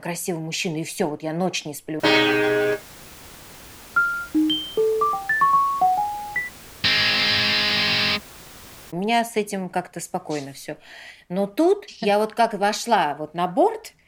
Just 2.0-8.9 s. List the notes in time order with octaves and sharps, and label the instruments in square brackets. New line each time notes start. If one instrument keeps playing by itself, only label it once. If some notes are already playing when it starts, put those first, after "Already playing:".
[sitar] B2 G#3 D#4
[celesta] F6
D#4
G7
A4
D6
G5
A6
C#6
C#6
F#5
G#5
B6
[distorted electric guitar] G#3 C4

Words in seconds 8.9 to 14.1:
У меня с этим как-то спокойно все. Но тут я вот как вошла вот на борт,